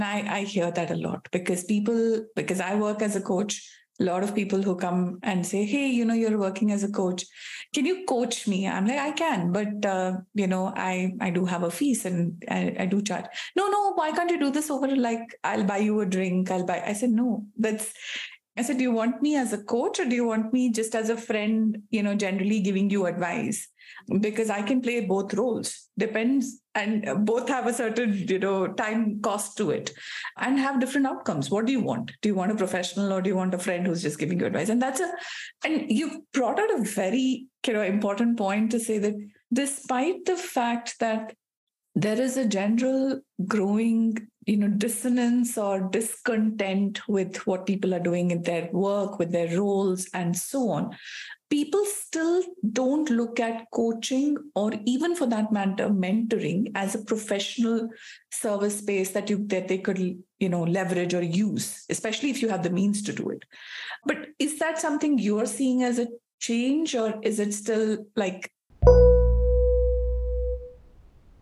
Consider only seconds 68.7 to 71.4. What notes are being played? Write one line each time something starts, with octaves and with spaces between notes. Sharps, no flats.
A#1 B4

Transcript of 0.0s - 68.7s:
I, I hear that a lot because people because i work as a coach a lot of people who come and say hey you know you're working as a coach. Can you coach me? I'm like i can but uh, you know i i do have a fees and I, I do charge. No no why can't you do this over like i'll buy you a drink i'll buy i said no that's I said, do you want me as a coach or do you want me just as a friend, you know, generally giving you advice? Because I can play both roles, depends, and both have a certain, you know, time cost to it and have different outcomes. What do you want? Do you want a professional or do you want a friend who's just giving you advice? And that's a, and you brought out a very, you know, important point to say that despite the fact that there is a general growing you know dissonance or discontent with what people are doing in their work with their roles and so on people still don't look at coaching or even for that matter mentoring as a professional service space that you that they could you know leverage or use especially if you have the means to do it but is that something you're seeing as a change or is it still like